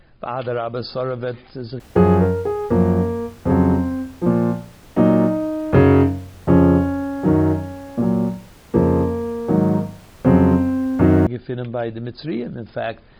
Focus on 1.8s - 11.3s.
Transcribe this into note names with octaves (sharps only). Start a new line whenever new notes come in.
F#2 F3 G#4
A#4
G#4
F#2 F3 A#3
F2 C#3 F#3 C4
A#2 F3
A#2 F#3 D#4
F#2 C#3 F#3
F2 C#3 F3 C#4
F#2 D#3 F#3
A#2 F#3
F2 C#3 F3 A#3
G#2 D#3 F#3
F2 C#3 F#3 C4
F#2 D#3 F#3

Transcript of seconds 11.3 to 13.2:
by the Mitzrayim. In fact,